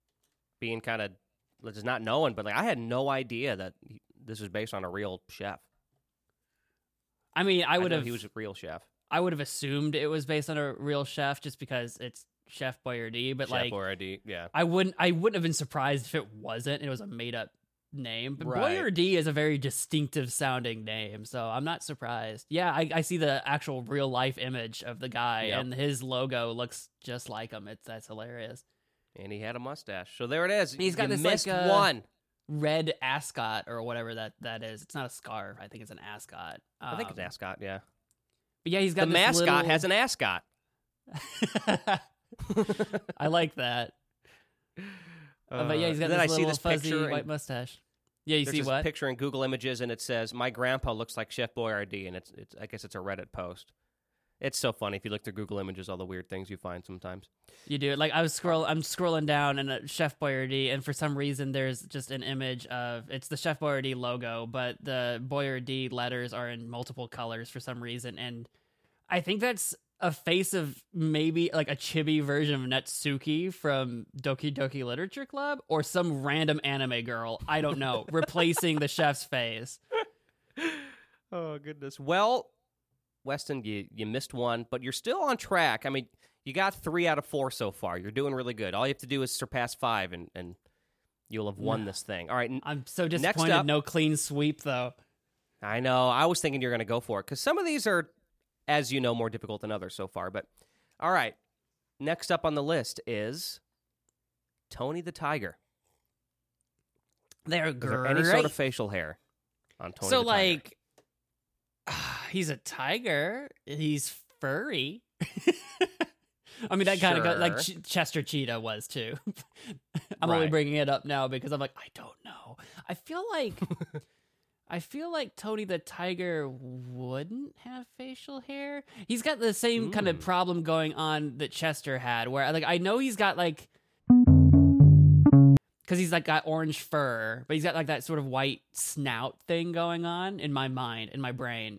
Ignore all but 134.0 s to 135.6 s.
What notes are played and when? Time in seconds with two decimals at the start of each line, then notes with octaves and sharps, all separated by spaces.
134.10 B3
134.27 F2 D3 C4
134.53 C#4
134.80 F#2 D3
135.26 D4
135.32 C#3 C#4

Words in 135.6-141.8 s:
because he's like got orange fur, but he's got like that sort of white snout thing going on in my mind, in my brain.